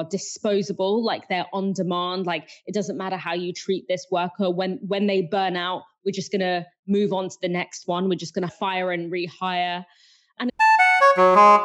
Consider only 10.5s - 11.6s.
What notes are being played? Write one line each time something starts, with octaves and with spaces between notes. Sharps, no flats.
A5
F#5
C#5
F#3
G#3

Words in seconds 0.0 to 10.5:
disposable, like they're on demand, like it doesn't matter how you treat this worker. When, when they burn out, we're just going to move on to the next one. We're just going to fire and rehire and